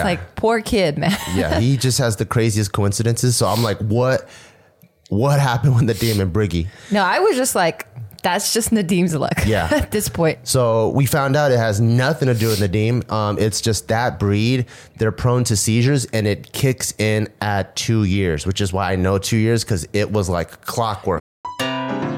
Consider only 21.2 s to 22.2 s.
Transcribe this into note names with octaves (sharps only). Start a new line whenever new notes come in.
B5
C3 B4 A#5
G3 D4 G#4
A2 D3 F3